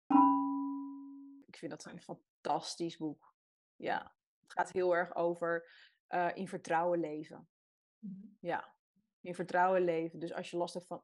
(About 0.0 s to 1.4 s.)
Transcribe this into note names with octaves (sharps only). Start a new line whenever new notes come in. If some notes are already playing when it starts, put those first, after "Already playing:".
C#4 B5